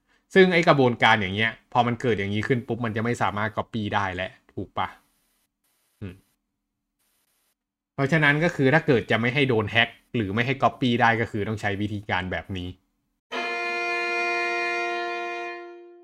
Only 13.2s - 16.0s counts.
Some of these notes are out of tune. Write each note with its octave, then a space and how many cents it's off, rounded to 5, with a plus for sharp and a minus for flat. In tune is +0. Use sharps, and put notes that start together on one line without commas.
F4 +0 A#4 +10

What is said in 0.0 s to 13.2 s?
ซึ่งไอ้กระบวนการอย่างเงี้ย พอมันเกิดอย่างนี้ขึ้นปุ๊บมันจะไม่สามารถ copy ได้และถูกปะ อืม เพราะฉะนั้นก็คือถ้าเกิดจะไม่ให้โดนแฮ็กหรือไม่ให้ copy ได้ก็คือต้องใช้วิธีการแบบนี้